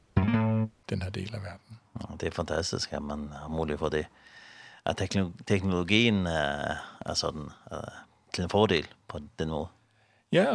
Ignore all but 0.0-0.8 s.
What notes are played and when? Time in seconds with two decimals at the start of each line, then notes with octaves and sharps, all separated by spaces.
0.16 F#2
0.22 G#2
0.28 A#3
0.33 A2